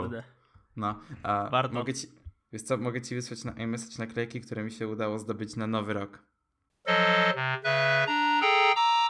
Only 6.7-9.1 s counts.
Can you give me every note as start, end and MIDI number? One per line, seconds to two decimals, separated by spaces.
6.87 7.30 53
6.87 7.30 54
6.87 7.30 69
6.87 7.30 75
7.35 7.54 48
7.64 8.04 49
7.64 8.04 71
7.64 8.04 76
7.64 8.04 90
8.07 8.41 62
8.07 8.41 82
8.41 8.72 68
8.41 8.72 69
8.41 8.72 79
8.41 8.72 82
8.76 9.07 82
8.76 9.07 86
8.76 9.07 88